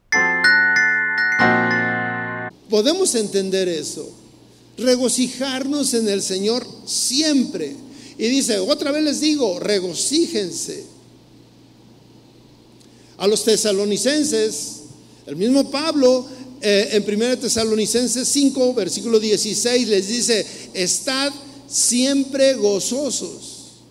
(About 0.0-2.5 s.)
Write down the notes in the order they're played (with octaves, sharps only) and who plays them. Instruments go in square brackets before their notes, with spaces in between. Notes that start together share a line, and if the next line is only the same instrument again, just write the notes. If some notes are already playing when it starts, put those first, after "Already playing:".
[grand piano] F3 C4 F#4 A4 [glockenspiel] A6 C7
[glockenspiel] F#6 A#6
A6 C7
F#6 A#6
C7
[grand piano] A#2 F3 C4 D#4 F#4 [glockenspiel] F#6 A#6
[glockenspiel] A6 C7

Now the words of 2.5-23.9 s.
podemos entender eso? Regocijarnos en el Señor siempre. Y dice, otra vez les digo, regocíjense. A los tesalonicenses, el mismo Pablo eh, en 1 Tesalonicenses 5, versículo 16, les dice, estad siempre gozosos.